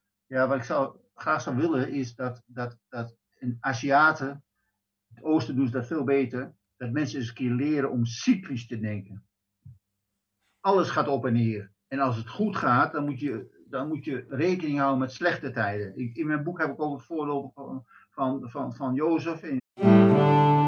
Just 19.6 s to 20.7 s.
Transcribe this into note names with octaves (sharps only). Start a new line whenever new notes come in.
A2 G3
D3 D4